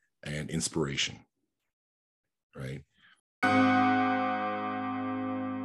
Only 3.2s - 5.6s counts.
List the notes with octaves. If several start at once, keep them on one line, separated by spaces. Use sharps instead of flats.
G#2 C4 F#5 D#6 F#6 C#7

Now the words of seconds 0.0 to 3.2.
and inspiration, right?